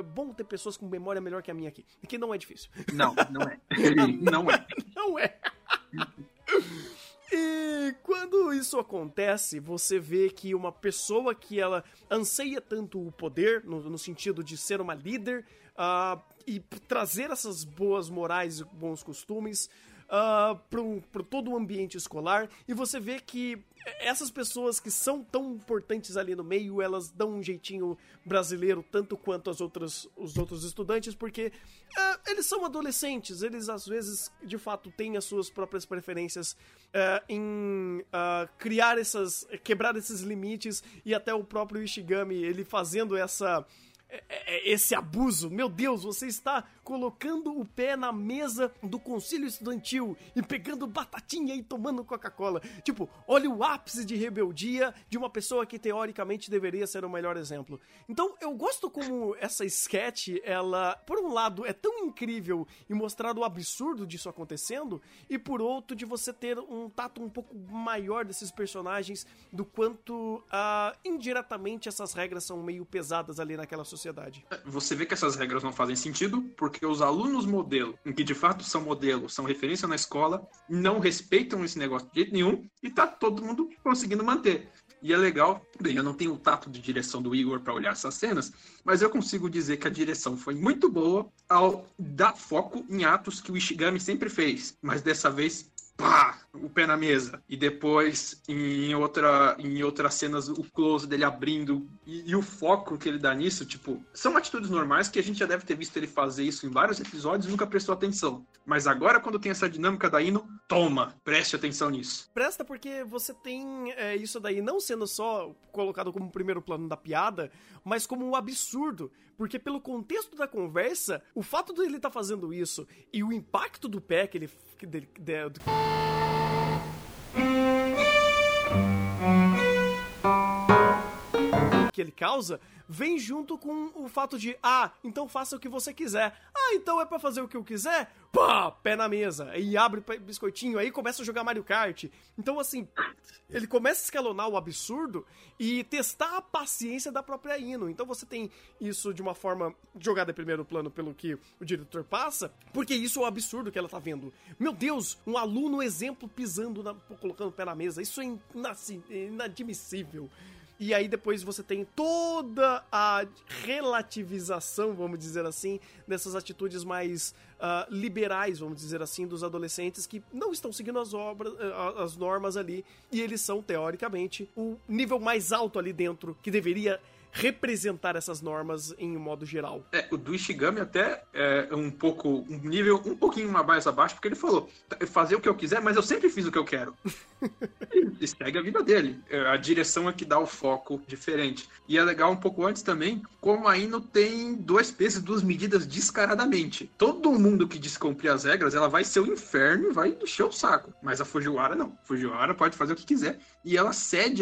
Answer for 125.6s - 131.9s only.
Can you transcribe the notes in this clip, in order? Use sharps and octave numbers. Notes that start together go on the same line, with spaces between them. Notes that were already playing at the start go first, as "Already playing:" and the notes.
D#2 A4
C4
D5
G2
F#3
B4
G3
G#3 B3 A#4 C#5
C#4 A#4
C#2 G#2 D3 F5
G3 A#3 C4 F#4 B4